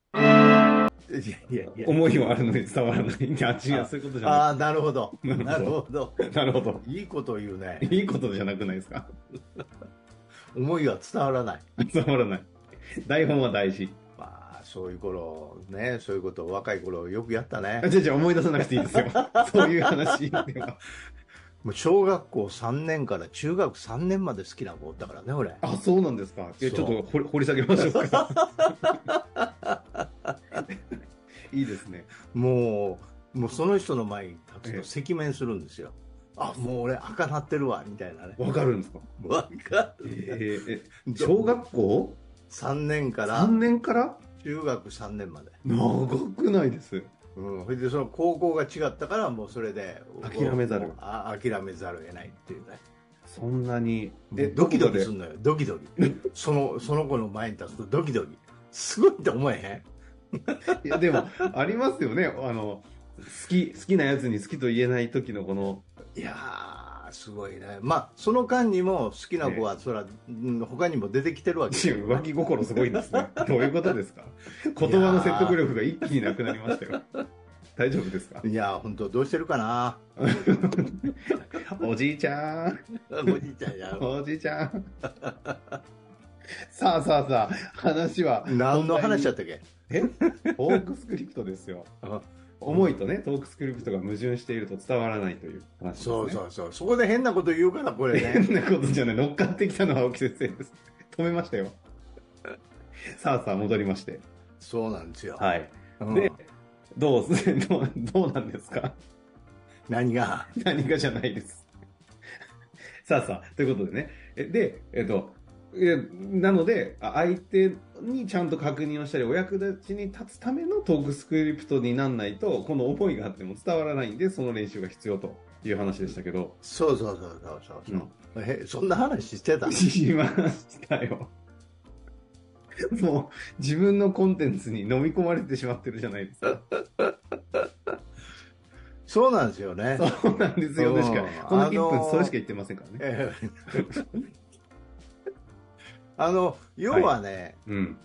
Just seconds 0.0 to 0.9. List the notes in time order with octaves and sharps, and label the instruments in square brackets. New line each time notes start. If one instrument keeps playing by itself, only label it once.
[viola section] D3 A3 C4 E5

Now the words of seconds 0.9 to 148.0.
いやいやいや。思いはあるのに伝わらない。いや、違う、そういうことじゃああ、なるほど。なるほどなるほど。なるほど。いいこと言うね。いいことじゃなくないですか？思いは伝わらない。伝わらない。台本は大事。まあ、そういう頃、ね、そういうことを若い頃よくやったねあ、。じゃじゃ思い出さなくていいですよ。そういう話では。もう小学校3年から中学3年まで好きな子おったからね、俺。あ、そうなんですか。ちょっと掘り下げましょうか。いいですね。もう、もうその人の前に立ええつと赤面するんですよ。あ、もう俺赤なってるわ、みたいなね。わかるんですか？わかえる。ーえ、小学校？3年から ?3 年から？中学3年まで。長くないです。うん。それでその高校が違ったから、もうそれで。諦めざるあ諦めざるを得ないっていうね。そんなに。で、ドキドキするるのよ、ドキドキ。その、その子の前に立つとドキドキ。すごいって思えへん？いや、でも、ありますよね。あの、好き、好きなやつに好きと言えない時のこの、いやー、すごいね。まあ、その間にも好きな子は、そら、うん他にも出てきてるわけよ浮気心すごいですね。どういうことですか？言葉の説得力が一気になくなりましたよ。大丈夫ですか？いやー、本当どうしてるかな？おじいちゃん。おじいちゃんや。おじいちゃん。さあさあさあ、話は。何の話だったっけ？え？トークスクリプトですよ。思いとね、トークスクリプトが矛盾していると伝わらないという話です、ね。そうそうそう。そこで変なこと言うから、これね。変なことじゃない。乗っかってきたのは青木先生です。止めましたよ。さあさあ、戻りまして。そうなんですよ。はい。うんで、どう、どう、どうなんですか？何が？何かじゃないです。さあさあ、ということでね。えで、えっと、えなので、あ相手にちゃんと確認をしたり、お役立ちに立つためのトークスクリプトになんないと、この思いがあっても伝わらないんで、その練習が必要という話でしたけど、そうそうそうそうそうそう、え、そんな話してた？しましたよ。もう、自分のコンテンツに飲み込まれてしまってるじゃないですか。そうなんですよね。そうなんですよ。うん確かに。この1あのー分、それしか言ってませんからね。ええあの、要はね、うん。